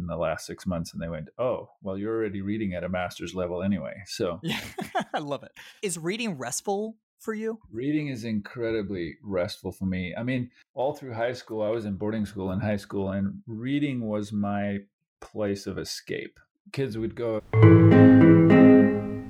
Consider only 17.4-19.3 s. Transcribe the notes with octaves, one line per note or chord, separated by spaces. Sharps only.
A2
G#2 E3
G#3 C4
E3
G#3 C4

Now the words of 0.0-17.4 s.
the last six months, and they went, "Oh, well, you're already reading at a master's level anyway." So I love it. Is reading restful for you? Reading is incredibly restful for me. I mean, all through high school, I was in boarding school in high school, and reading was my place of escape. Kids would go